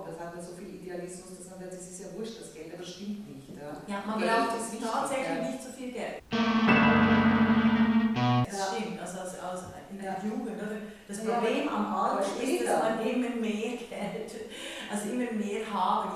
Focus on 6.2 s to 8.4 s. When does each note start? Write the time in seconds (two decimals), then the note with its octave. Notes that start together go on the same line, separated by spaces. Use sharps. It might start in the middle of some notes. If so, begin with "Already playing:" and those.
6.33 A3 A#3
6.67 G1 C#2 E7
8.16 B2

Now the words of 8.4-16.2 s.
Das stimmt. Also, also, also in der Jugend. Oder? Das Problem am Alter ist, dass man immer mehr Geld, also immer mehr haben.